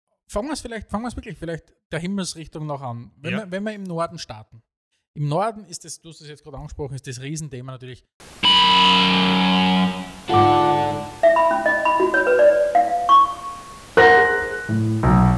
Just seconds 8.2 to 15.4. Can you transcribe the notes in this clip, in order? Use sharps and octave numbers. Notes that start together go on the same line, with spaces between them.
F#2 B5
G#2 D4 F4 A4 F#5 D6
E5
B5
C#4
D#5
B5
F#4
C#5
B4
D5
F5
C#6
A#4 C5 F#5 F#6 A#6
G#4
A2
B1